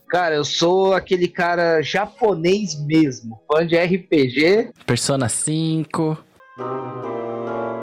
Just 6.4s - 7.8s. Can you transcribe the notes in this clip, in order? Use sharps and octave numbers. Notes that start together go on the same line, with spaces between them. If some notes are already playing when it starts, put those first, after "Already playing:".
Already playing: C5
B2 C4 D#4 G4
C3
B2
B2
A#2 C4 E4 G4 C5
A3 C#4 E4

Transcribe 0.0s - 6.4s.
Cara, eu sou aquele cara japonês mesmo, fã de RPG. Persona 5.